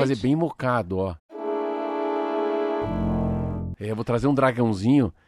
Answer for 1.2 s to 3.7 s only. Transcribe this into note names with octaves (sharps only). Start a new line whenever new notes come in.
A3 A#3 D4 E4 G#4
F1 E2 D#3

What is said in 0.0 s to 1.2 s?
fazer bem mocado, ó.